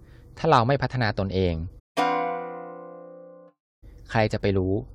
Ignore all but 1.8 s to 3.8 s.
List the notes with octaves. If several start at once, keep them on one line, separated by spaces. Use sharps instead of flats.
F3 C4 D4 B4 F5 F#5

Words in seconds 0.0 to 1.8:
ถ้าเราไม่พัฒนาตนเอง